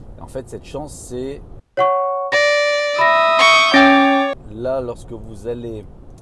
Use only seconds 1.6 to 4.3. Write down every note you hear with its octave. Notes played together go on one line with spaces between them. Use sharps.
C#5 F#5 C#6
D5 A#6
E5 B5 D#6 A#6
C#6 G6
C#4 C#5 G5 D6 A6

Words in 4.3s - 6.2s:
là lorsque vous allez